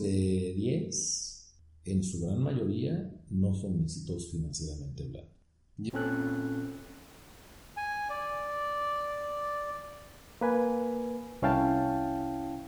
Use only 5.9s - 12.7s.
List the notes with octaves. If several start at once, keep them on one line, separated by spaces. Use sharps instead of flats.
A#2 C4 C#4 A4 F#6
G#5
D5
A#3 B4 G#5
C2 C#4 E4 F5 G5 A5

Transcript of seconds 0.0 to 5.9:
de 10, en su gran mayoría, no son exitosos financieramente hablando. Y